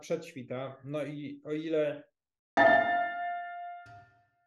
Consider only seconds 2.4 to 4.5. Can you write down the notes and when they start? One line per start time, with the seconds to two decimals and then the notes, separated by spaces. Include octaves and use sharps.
2.57 F5 A6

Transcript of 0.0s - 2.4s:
przedświta. No i o ile